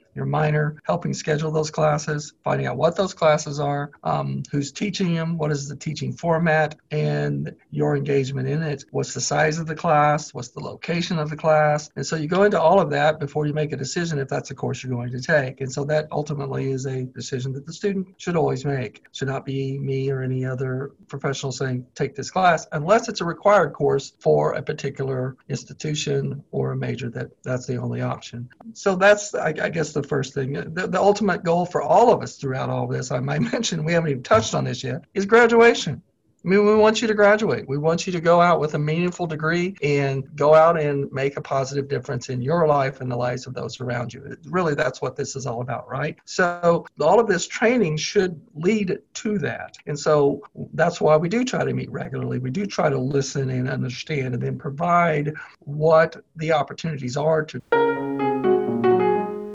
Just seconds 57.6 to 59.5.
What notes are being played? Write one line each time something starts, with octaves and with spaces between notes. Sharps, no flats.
C#3 A#4
C#3
C3 G#4
G#3 F#4
A#2
F#4
F#3
G#4
G#3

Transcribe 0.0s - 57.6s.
your minor, helping schedule those classes, finding out what those classes are, um, who's teaching them, what is the teaching format, and your engagement in it. What's the size of the class? What's the location of the class? And so you go into all of that before you make a decision if that's the course you're going to take. And so that ultimately is a decision that the student should always make. It should not be me or any other professional saying, take this class, unless it's a required course for a particular institution or a major that that's the only option. So that's, I, I guess, the first thing. Uh, the, the ultimate goal for all of us throughout all of this, I might mention, we haven't even touched on this yet, is graduation. I mean, we want you to graduate. We want you to go out with a meaningful degree and go out and make a positive difference in your life and the lives of those around you. Really, that's what this is all about, right? So, all of this training should lead to that. And so, that's why we do try to meet regularly. We do try to listen and understand and then provide what the opportunities are to